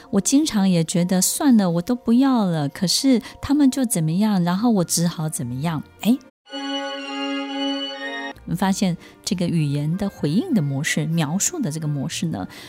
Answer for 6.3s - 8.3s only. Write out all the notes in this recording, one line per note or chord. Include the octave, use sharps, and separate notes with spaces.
C#4 G#4 F#6
C#4 G#4 F6
C#4 G#4 F#6
A#3 C#4 G#4 A#6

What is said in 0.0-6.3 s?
我经常也觉得算了，我都不要了，可是他们就怎么样，然后我只好怎么样。哎。